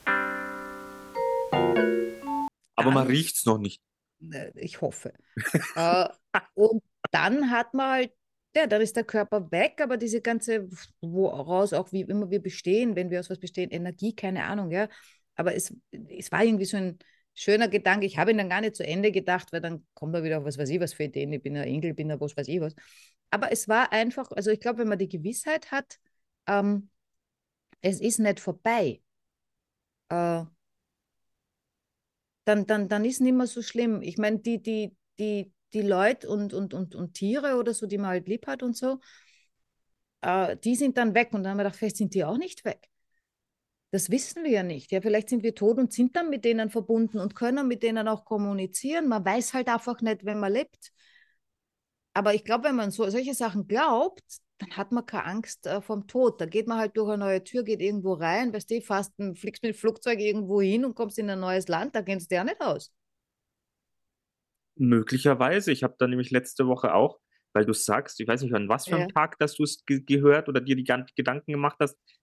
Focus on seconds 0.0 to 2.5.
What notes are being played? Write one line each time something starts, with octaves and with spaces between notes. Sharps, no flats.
G3 C4 D4
A#4 C5 A#5
G1 F2 B3 F4 F#4 A#4 F5 A5
A3 B4 C#5 F#6
C#4 A5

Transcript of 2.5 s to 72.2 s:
Aber man riecht es noch nicht. Äh, ich hoffe. äh, und dann hat man halt, ja, dann ist der Körper weg, aber diese ganze, woraus auch wie immer wir bestehen, wenn wir aus was bestehen, Energie, keine Ahnung, ja. Aber es, es war irgendwie so ein schöner Gedanke. Ich habe ihn dann gar nicht zu Ende gedacht, weil dann kommt er wieder auf was weiß ich was für Ideen. Ich bin ein Engel, bin ein was weiß ich was aber es war einfach, also ich glaube, wenn man die Gewissheit hat, ähm, es ist nicht vorbei, äh, dann, dann, dann ist nicht mehr so schlimm. Ich meine, die, die, die, die Leute und, und, und, und Tiere oder so, die man halt lieb hat und so, äh, die sind dann weg. Und dann haben wir gedacht, vielleicht sind die auch nicht weg. Das wissen wir ja nicht. Ja, vielleicht sind wir tot und sind dann mit denen verbunden und können mit denen auch kommunizieren. Man weiß halt einfach nicht, wenn man lebt. Aber ich glaube, wenn man so, solche Sachen glaubt, dann hat man keine Angst äh, vom Tod. Da geht man halt durch eine neue Tür, geht irgendwo rein, weißt du, fast fliegst mit dem Flugzeug irgendwo hin und kommst in ein neues Land, da kennst du ja nicht aus. Möglicherweise. Ich habe da nämlich letzte Woche auch, weil du sagst, ich weiß nicht, an was für einem ja. Tag, dass du es ge gehört oder dir die Gedanken gemacht hast.